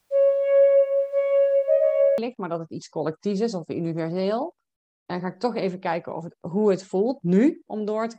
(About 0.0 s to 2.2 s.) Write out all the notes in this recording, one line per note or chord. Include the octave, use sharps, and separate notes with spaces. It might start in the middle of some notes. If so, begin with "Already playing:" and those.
C#5
C#5
D#5
C#5